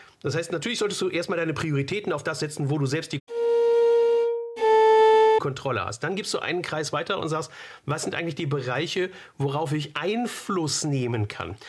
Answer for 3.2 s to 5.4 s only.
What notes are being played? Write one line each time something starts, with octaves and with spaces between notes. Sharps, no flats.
A#4
A4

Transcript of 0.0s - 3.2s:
Das heißt, natürlich solltest du erstmal deine Prioritäten auf das setzen, wo du selbst die